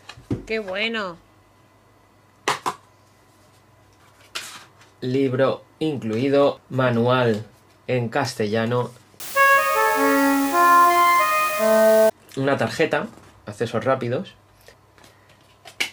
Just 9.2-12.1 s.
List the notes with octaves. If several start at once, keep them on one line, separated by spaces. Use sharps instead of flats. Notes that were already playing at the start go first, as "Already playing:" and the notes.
C#5
D#5
A4
C#4
F4
C6
D#5
A3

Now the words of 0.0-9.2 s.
Qué bueno. libro incluido, manual en castellano,